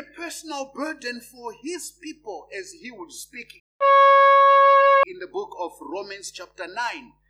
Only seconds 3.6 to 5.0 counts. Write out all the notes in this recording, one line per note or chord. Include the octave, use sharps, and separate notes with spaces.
C#5